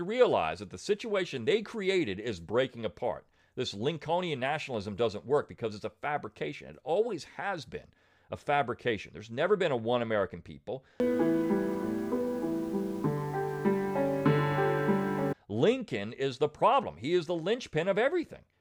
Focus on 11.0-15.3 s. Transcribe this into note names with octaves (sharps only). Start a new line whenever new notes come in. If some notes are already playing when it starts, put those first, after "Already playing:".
Already playing: A2 B3
E3
G3
A2
B3
E3
G3
D3
G4
G3
C#4
D3
G4
G3
C#4